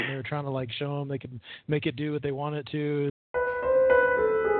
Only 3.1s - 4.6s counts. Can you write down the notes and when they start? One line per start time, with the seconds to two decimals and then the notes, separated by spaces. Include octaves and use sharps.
3.34 B4
3.63 C5
3.90 B4
4.17 A4
4.45 G#4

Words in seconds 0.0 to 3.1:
and They were trying to like show them they could make it do what they want it to.